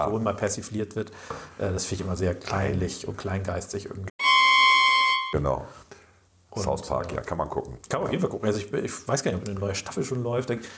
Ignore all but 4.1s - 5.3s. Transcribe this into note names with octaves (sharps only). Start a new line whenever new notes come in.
C6 C#6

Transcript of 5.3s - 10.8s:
Genau. Und, South Park, ja, kann man gucken. Kann man auf jeden Fall gucken. Also ich, ich weiß gar nicht, ob eine neue Staffel schon läuft.